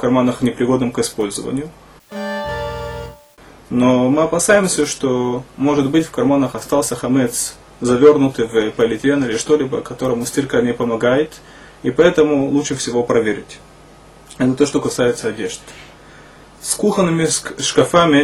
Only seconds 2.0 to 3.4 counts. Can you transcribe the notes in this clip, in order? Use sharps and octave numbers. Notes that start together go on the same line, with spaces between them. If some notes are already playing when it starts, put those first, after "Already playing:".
G#3 D5 G5 A5
B1 E2 A#4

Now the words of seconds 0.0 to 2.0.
карманах непригодным к использованию.